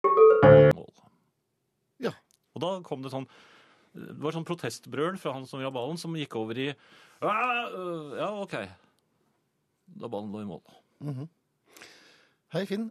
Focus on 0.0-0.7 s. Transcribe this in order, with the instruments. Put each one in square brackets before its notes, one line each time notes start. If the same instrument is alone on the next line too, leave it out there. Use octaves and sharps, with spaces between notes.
[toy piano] G4
A4
B4
[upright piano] D2 [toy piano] C5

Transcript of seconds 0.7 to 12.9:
i mål. Ja. Og da kom det sånn Det var sånn protestbrøl fra han som ville ha ballen, som gikk over i «Ah, øh, Ja, OK. Da ballen lå i mål. Hei, Finn.